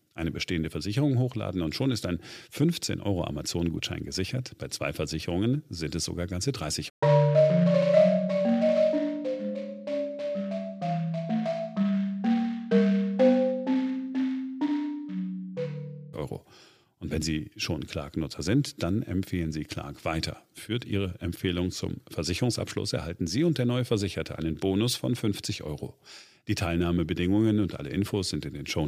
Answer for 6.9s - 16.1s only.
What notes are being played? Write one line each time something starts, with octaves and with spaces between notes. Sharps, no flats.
D3 D5
D#5
F3
D5
C#5
D5
D#5
F#3 E5
D5
A#3
D#5
D5
D#5
D4
C5
G#3
C#5
C#4 D5
D5
G3
E5
E3 F5
E5
A3
E5
G3
A#3
G3 A#4
B3 C5
C4
C4
D4
F#3
D3 B4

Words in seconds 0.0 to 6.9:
Eine bestehende Versicherung hochladen und schon ist ein 15 Euro Amazon-Gutschein gesichert. Bei zwei Versicherungen sind es sogar ganze 30